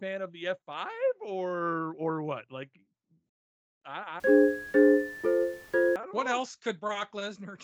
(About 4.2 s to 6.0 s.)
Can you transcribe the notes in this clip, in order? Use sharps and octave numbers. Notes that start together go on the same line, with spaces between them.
D4 G#4 C5 G#6
D4 G#4 C5 A6
F4 A4 C5
F4 A4 C5 G#6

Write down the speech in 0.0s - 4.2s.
fan of the F5 or or what? Like, I,